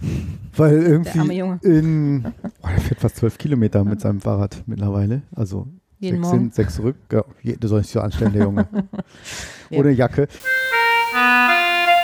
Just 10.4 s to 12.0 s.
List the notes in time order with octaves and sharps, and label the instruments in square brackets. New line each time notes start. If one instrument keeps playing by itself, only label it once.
[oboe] C5
A#4
B3
F4
F5